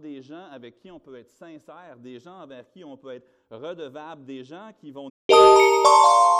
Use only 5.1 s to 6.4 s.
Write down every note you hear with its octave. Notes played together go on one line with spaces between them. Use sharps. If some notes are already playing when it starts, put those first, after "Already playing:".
G4 A#4 D#5 A5 D#6
A#5 C#7
D5 A5 A#5 C6 C#6
F5 C6